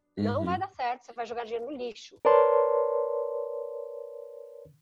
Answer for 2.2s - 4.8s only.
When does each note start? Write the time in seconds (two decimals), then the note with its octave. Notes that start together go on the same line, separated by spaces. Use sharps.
2.25 A#4 B4 C#5 D5 A5 C6